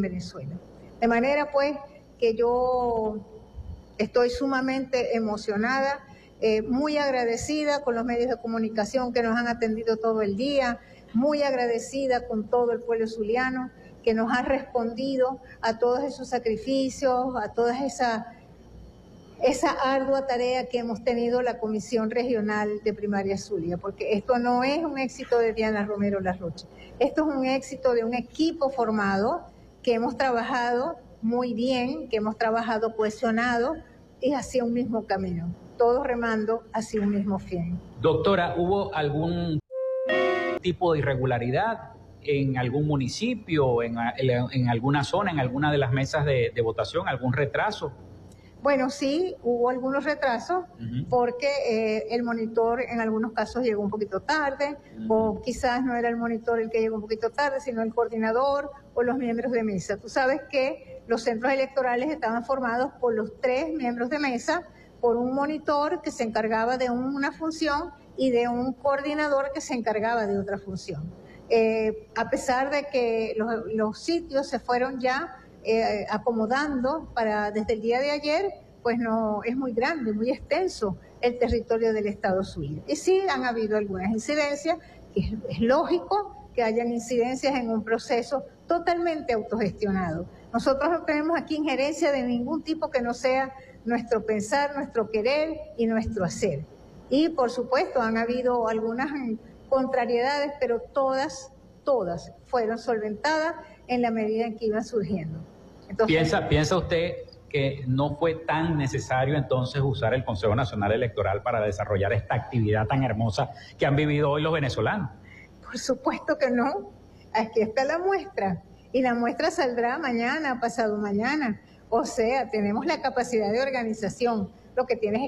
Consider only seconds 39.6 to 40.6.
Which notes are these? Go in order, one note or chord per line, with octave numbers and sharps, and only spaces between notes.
C5
C4 F4 F#4 D#5